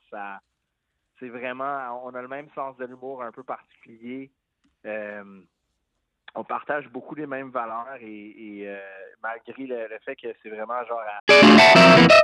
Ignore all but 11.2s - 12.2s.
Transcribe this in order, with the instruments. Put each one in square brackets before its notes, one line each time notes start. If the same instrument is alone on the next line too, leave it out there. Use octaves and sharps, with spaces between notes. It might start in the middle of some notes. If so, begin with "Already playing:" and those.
[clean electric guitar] G#4 D5
A3 D4 F4 F#4 G#4
E5 F#5 A5
F3 F#3 C4 A#4 E5
F2 E3 A#3 B3
D#5 E5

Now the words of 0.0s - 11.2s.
Ça c'est vraiment, on a le même sens de l'humour un peu particulier. Euh, on partage beaucoup les mêmes valeurs et, euh, malgré le, fait que c'est vraiment genre